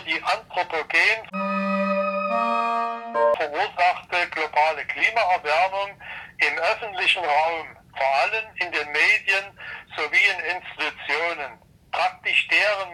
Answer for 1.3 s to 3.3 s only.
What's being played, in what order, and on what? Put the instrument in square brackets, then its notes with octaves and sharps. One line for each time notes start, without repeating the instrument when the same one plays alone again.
[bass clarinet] G3 [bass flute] D5 [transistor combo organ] D#6
[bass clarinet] A#3
[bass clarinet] A#4 [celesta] D5 C6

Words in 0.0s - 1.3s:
die anthropogen